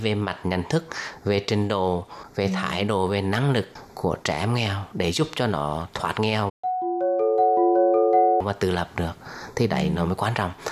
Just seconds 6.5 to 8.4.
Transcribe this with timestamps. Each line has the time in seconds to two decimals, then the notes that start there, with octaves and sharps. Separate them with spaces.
6.63 F#5
6.82 F4
7.01 C#5
7.19 A4
7.38 F#5
7.57 F4
7.75 C#5
7.94 A4
8.13 F#5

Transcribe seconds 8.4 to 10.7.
và tự lập được thì đấy ừ. nó mới quan trọng